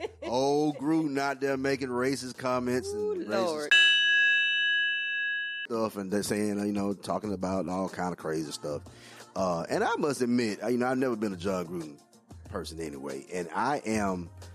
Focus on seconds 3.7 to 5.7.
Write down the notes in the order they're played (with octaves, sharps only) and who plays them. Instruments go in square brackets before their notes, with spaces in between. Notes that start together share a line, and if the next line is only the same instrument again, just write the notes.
[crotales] G#6 E7 F#7